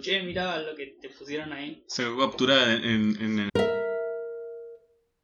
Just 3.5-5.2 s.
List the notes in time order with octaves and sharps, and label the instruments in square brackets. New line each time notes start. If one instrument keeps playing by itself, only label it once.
[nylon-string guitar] A#4 E5